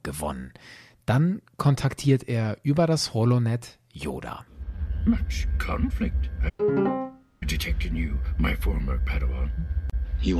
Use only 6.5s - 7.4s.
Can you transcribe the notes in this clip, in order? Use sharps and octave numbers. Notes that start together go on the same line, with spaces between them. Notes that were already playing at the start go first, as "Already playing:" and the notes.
G#3
C#3
G3
C4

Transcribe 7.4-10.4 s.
detect in you, my former Padawan. You